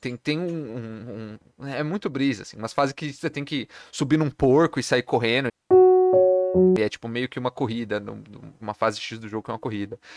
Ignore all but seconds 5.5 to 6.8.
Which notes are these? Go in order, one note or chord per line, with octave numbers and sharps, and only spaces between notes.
F#4
C#5
F#3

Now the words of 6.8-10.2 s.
E é, tipo, meio que uma corrida. Uma fase X do jogo que é uma corrida.